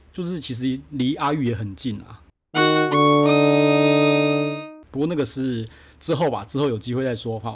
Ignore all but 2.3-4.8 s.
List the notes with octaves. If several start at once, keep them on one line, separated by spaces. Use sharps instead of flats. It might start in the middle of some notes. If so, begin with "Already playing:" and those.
D#3 F#4 F#5
D3 C#6
D#4 D#6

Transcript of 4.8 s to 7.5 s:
不过那个是之后吧，之后有机会再说哈。